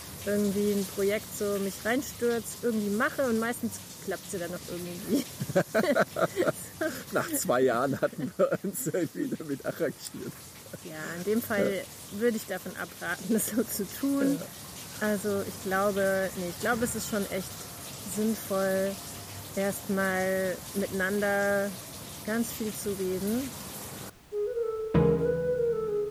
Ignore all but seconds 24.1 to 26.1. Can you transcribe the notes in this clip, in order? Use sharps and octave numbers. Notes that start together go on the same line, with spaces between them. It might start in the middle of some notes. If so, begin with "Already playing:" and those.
G#4
B4
A#4
A4
D#2 C#3 E3 G#3 A#4
A#4
B4
A#4
A4
G#4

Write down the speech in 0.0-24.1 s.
irgendwie ein Projekt so mich reinstürzt, irgendwie mache und meistens klappt sie dann noch irgendwie. Nach zwei Jahren hatten wir uns irgendwie damit arrangiert. Ja, in dem Fall würde ich davon abraten, das so zu tun. Also ich glaube, nee, ich glaube, es ist schon echt sinnvoll, erstmal miteinander ganz viel zu reden,